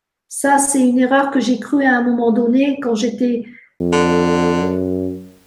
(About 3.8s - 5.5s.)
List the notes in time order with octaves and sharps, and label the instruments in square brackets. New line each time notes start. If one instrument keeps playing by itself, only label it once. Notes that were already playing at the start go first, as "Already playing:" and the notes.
Already playing: [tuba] F2
[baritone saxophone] D3
[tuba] F#2